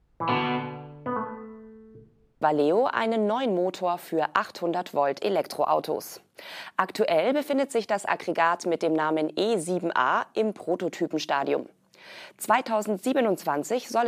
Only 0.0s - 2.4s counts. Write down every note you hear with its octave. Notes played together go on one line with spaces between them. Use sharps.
E3
B2 D3
B3
A3